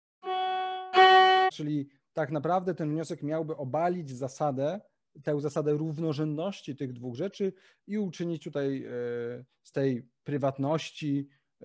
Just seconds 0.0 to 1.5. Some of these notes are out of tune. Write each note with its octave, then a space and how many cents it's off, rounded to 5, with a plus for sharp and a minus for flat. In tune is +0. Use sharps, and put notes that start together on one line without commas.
F#4 +15
F#4 +25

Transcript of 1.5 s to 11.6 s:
Czyli tak naprawdę ten wniosek miałby obalić zasadę, tę zasadę równorzędności tych dwóch rzeczy i uczynić tutaj z tej prywatności,